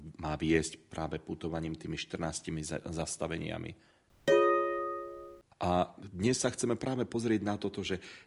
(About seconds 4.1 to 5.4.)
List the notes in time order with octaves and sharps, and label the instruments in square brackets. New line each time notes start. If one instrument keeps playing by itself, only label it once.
[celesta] F4 G#4 C#5 [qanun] D#5